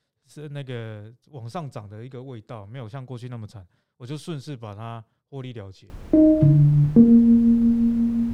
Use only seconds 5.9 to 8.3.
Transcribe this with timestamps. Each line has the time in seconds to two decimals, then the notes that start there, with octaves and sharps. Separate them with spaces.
6.13 D#4
6.42 D3
6.96 A#3